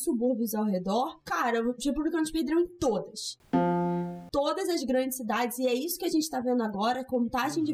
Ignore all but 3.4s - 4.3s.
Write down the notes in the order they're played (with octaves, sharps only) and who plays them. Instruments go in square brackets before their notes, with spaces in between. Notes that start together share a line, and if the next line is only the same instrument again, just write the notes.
[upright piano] F3